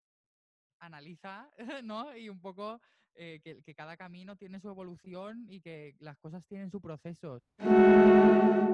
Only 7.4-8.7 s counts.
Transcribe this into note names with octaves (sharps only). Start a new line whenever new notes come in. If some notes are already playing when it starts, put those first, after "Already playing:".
G#3 A3 F#4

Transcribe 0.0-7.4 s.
analiza, ¿no? Y un poco eh, que, que, cada camino tiene su evolución y que las cosas tienen su proceso,